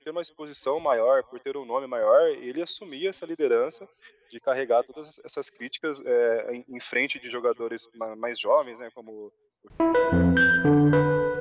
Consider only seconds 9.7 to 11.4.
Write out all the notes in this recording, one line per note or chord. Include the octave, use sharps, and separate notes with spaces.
E4
B4
F2
G6
D3
B4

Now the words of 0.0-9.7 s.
ter uma exposição maior, por ter um nome maior, ele assumia essa liderança de carregar todas essas críticas é, em, em frente de jogadores ma- mais jovens, né? Como o